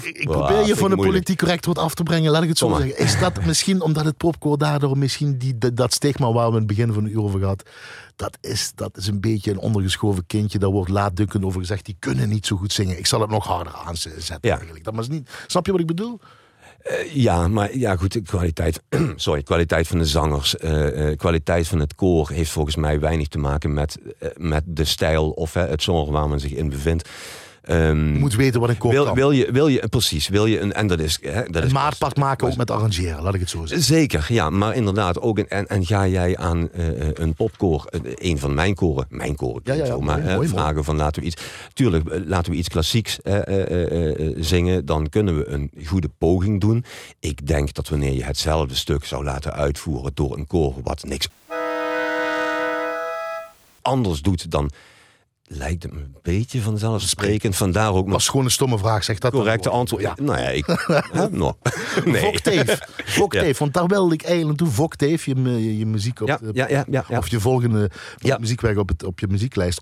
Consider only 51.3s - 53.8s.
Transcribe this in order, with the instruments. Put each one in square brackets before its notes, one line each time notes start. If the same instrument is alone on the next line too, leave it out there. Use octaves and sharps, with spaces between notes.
[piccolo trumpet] D#4 [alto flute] B4 [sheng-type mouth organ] E5 G#5 D#6